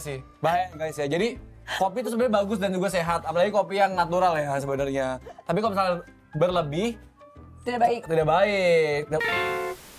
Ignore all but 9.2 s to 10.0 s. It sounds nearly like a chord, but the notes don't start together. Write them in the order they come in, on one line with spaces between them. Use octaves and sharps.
A#4 A4 F5 C5 F#4